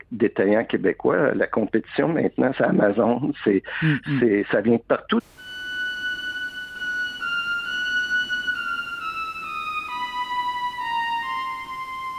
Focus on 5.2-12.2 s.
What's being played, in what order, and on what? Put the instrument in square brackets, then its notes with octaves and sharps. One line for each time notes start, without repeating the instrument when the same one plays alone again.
[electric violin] F#6
F#6
F6
F#6
F6
E6
D#6
B5
A#5
C6
C6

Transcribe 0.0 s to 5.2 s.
détaillants québécois, la compétition maintenant, c'est Amazon, c'est, c'est, ça vient de partout